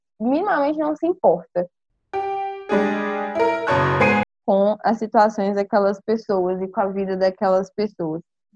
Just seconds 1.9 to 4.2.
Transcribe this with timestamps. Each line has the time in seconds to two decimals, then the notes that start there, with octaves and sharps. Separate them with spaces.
2.13 G4
2.69 G3 G#3 D4 G#4
3.35 E4 A#4
3.67 F#1 F#2 B2 C#5 A5 F#6
4.00 G#2 B3 C5 G#5 C7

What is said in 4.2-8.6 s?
com as situações daquelas pessoas e com a vida daquelas pessoas.